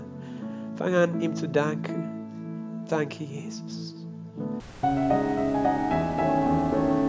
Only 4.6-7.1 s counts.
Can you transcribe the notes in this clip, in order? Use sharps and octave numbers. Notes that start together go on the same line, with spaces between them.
C#3 F#5
E5
G#3 D#4 D#5 F#5
C#3 E5
G#5
G#3 D#4 D#5 F#5
E2 E5 G#5
D#3 A3 C#4 E5 G#5
E2
D#3 A3 C#4